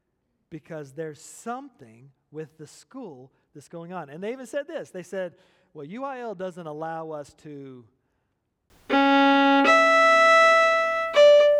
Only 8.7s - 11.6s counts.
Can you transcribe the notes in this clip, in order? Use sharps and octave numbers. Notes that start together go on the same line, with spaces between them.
C#4
E5
D5